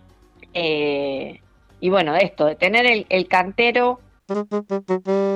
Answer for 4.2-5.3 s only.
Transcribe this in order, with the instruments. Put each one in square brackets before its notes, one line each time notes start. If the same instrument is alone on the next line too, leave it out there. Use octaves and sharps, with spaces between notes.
[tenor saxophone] G3
G#3
G#3
G3
F#3
G3